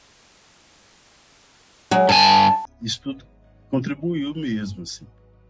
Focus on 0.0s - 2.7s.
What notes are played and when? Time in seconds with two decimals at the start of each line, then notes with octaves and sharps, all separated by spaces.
1.91 F#3 G#3
2.09 G2 G#5 A5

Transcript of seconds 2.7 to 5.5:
isso tudo contribuiu mesmo, assim.